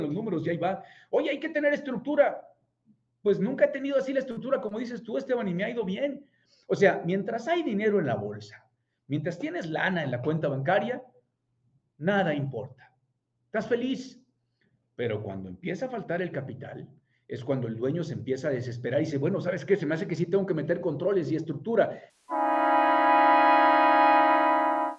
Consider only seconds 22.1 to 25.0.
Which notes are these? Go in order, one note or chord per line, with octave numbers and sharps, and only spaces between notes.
C#4 D#4 E4 F5 G#5 B5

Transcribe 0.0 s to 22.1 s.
a los números y ahí va. Oye, hay que tener estructura pues nunca he tenido así la estructura como dices tú, Esteban, y me ha ido bien. O sea, mientras hay dinero en la bolsa, mientras tienes lana en la cuenta bancaria, nada importa. Estás feliz. Pero cuando empieza a faltar el capital, es cuando el dueño se empieza a desesperar y dice, bueno, ¿sabes qué? Se me hace que sí tengo que meter controles y estructura.